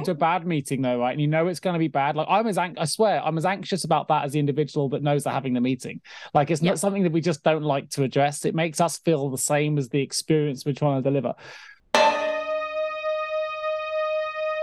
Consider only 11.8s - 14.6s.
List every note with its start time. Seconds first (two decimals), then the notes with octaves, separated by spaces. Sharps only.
11.95 D4 D#5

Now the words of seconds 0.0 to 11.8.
to a bad meeting though, right, and you know it's going to be bad. Like I'm as ang- I swear I'm as anxious about that as the individual that knows they're having the meeting. Like it's not something that we just don't like to address. It makes us feel the same as the experience we're trying to deliver.